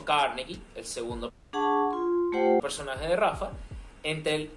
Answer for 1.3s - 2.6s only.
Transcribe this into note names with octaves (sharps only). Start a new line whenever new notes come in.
D4 G#4 F#5 A5 C#6
F4 C6
A3 F4 G4 C5 F#5 G5